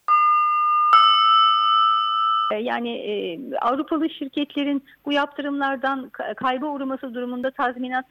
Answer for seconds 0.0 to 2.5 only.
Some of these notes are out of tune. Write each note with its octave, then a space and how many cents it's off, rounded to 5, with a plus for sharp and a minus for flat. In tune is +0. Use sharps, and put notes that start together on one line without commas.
D#6 -45
E6 +0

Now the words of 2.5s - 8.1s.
yani e, Avrupalı şirketlerin bu yaptırımlardan kayba uğraması durumunda tazminat